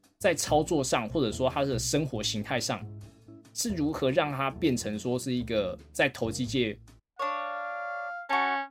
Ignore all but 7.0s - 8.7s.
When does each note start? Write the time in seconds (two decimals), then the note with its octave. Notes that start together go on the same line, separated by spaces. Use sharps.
7.19 D4 C#5 F5
8.29 C#4 F#4 A5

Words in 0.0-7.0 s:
在操作上，或者说他的生活形态上。是如何让他变成说是一个在投机界